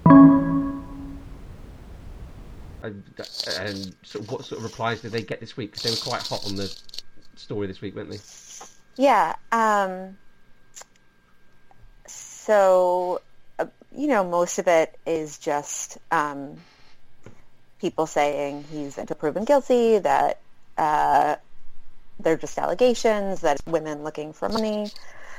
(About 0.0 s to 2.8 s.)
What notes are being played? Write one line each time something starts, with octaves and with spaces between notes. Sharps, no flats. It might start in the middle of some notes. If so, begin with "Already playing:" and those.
E3 C#4